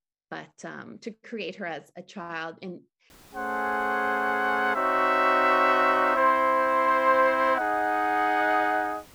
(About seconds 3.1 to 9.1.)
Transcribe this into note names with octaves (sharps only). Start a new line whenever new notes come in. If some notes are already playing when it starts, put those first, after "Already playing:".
A3 C#4 G#4 C5 F#5
C4 D#4 F#4 C#5 E5
C4 E4 C5
D#4 G#4 D#5 F#5